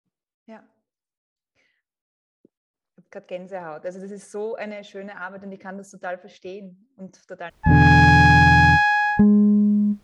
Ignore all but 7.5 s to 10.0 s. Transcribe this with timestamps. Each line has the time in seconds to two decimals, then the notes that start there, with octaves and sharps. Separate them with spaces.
7.66 E2 B2 D3 G#5
9.19 G#3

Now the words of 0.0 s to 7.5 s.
ja. Gerade Gänsehaut. Also das ist so eine schöne Arbeit und ich kann das total verstehen und total